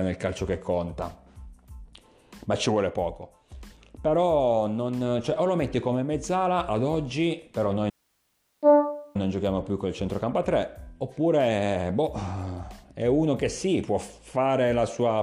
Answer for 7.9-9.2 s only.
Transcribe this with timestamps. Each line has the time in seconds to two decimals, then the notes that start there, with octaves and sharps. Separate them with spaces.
8.64 D4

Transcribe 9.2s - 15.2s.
non giochiamo più col centrocampo a 3, oppure boh, è uno che sì, può fare la sua